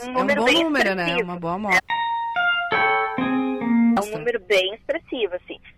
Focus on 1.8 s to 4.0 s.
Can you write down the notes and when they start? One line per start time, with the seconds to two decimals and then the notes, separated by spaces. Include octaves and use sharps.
1.90 A#5
2.36 F5
2.72 A4 C#5 G5 B5
3.18 C4 G#4
3.61 A#3